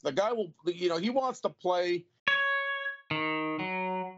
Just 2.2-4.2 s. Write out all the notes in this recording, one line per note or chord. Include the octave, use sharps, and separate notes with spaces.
C#5
D#3
F#3